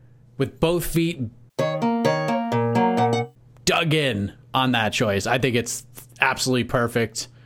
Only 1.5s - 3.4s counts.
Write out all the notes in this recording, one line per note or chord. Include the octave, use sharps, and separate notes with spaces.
D#3 C#5
A#3
D#3 C#5
A#3
A#2
F#3 A#3
A#2 F#5
F#5